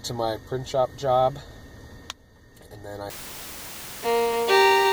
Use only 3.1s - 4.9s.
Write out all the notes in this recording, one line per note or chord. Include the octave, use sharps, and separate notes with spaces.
A#3
G4 A#5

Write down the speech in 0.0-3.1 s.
to my print shop job, and then I